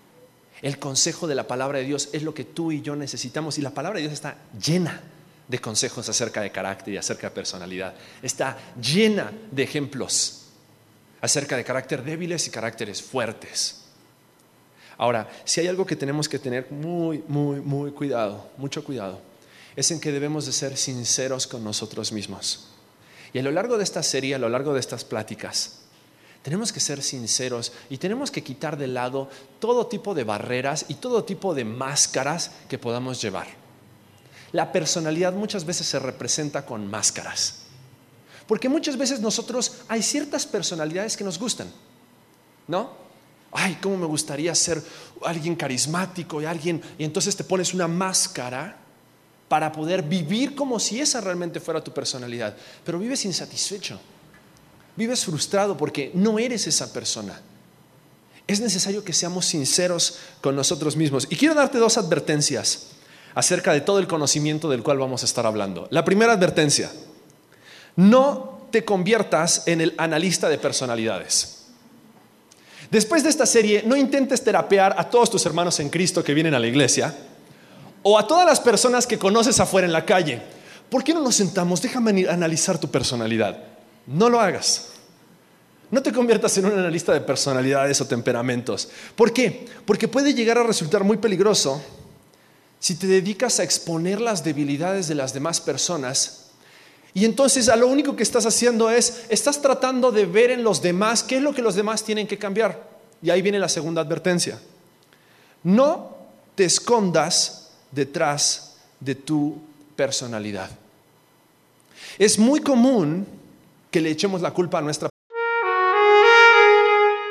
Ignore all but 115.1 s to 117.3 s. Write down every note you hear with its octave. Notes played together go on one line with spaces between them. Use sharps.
A#4
F#4
G#4
A#4
G#4
G#4